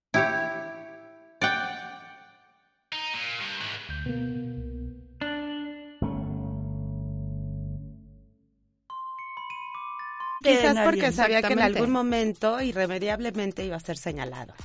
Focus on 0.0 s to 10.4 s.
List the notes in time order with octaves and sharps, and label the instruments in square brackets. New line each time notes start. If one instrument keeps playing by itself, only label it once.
[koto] E4 G4 C#5
D5 F#5 G5
[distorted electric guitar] D#4
A#2
G2
G#2 E3
[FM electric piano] D2 G6
[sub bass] B2 [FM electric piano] A#3 B3
[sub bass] B2
C2
[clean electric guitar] D4
[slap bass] G1 A3 C#4
[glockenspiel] C6
C#7
B5
D#7
D6
A6
C6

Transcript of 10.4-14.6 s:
Quizás porque sabía que en algún momento irremediablemente iba a ser señalado.